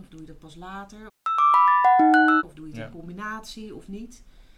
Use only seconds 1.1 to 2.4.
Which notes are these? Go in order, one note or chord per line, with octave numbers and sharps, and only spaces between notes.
E6
D6
B5
A6
F#5
D#4
F#6
E6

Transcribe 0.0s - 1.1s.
Of doe je dat pas later?